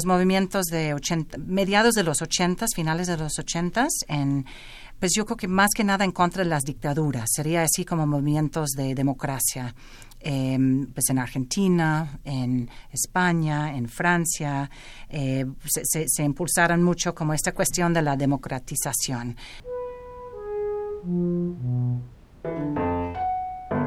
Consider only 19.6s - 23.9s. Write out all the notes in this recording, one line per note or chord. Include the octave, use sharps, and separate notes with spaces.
B4
G#4
F3
B2
E3
D3
F2
F#5
G1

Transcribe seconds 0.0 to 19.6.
movimientos de 80, mediados de los 80, finales de los 80, en pues yo creo que más que nada en contra de las dictaduras, sería así como movimientos de democracia. Em, pues en Argentina, en España, en Francia, eh, se, se, impulsaron mucho como esta cuestión de la democratización.